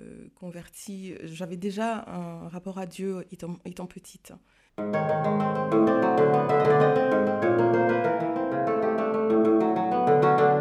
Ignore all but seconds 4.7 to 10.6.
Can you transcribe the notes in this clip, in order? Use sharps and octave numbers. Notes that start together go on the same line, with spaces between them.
G#2
D#3 C#5
D#3
G#3
C4
C4
A2
C4 D5
F#3
D3
B3
D3 E5
D#5
D3
D5
C4 D#5
C4
G#2
C4
A#2 C#5
A#3
A#3 C5
A#3 B4
E3 A#4
E3
C4
C#3
A3 A4
A3 G4
A3 D4
A3
A2
A2
F#3
F#3
B3
D3
F#3 C#4
D3 D4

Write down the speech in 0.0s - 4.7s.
convertie. J'avais déjà un rapport à Dieu étant, étant petite.